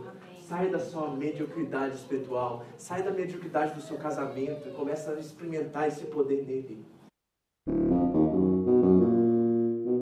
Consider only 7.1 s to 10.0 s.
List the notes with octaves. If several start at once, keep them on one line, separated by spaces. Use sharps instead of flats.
D1
F2
D#2
F#2
B2
F#2
A#2
B2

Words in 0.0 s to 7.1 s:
Amém. Sai da sua mediocridade espiritual. Sai da mediocridade do seu casamento. E começa a experimentar esse poder nele.